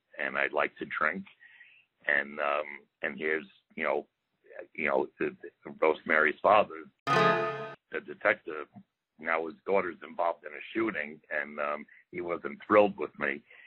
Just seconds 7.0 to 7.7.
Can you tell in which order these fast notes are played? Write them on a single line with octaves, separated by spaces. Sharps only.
C#3 B3 F3 A3 G#3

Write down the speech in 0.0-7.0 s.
and I like to drink. And um, and here's you know, you know, the, the Rosemary's father,